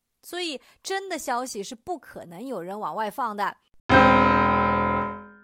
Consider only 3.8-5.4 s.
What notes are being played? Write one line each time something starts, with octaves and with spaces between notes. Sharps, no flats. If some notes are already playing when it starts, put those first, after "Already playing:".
E1 C4 G6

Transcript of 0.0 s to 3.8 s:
所以，真的消息是不可能有人往外放的。